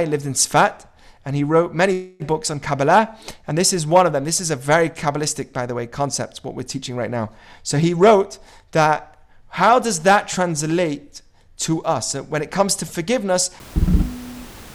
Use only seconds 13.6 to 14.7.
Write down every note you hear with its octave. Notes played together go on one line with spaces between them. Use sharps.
D#4
E4
F3
D4
B3